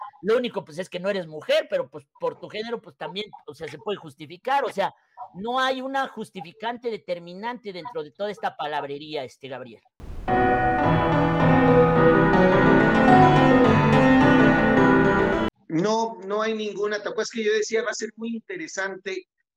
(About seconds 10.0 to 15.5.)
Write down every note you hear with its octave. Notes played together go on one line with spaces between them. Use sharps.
C2 B2 F#4
D4
E2 B2 E4
D4
E2 B2 C4
B3
C2 C3 E3 B3
G3
F#3
C2 C3 E3 G3
A3
A3
C4
G2 D3 F#4
E4
C4
B3
G2 D3 A3
C4
C2 C3 E3 D4
A3
C4
C2 C3 E3 G3
G3
G3
A3
E4